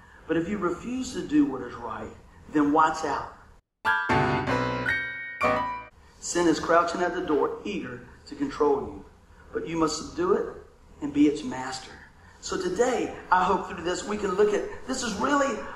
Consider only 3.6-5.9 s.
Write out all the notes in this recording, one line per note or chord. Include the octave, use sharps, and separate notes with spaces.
A5 B5 D6 F6 G6 G#6
C#2 G2 B2 D3 F4 A4
B1 C4 B4
F#6 G6 A#6 C#7
A1 B3 D#5 C#6 D6 D7
B5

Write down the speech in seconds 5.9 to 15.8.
Sin is crouching at the door, eager to control you. But you must subdue it and be its master. So today, I hope through this we can look at this is really